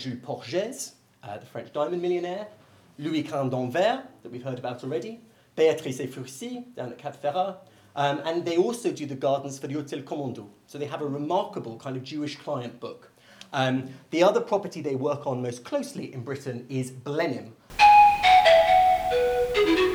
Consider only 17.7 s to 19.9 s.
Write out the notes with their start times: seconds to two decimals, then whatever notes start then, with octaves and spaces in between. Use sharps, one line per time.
17.80 G#5
18.23 F#5
18.45 E5
18.67 F#5
19.11 B4
19.55 G#4
19.66 E4
19.76 F#4